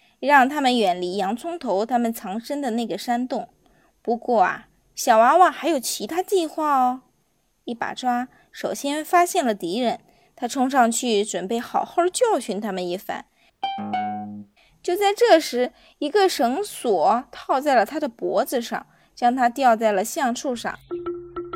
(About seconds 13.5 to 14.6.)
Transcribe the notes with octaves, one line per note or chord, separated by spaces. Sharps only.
G5
G#2
F#5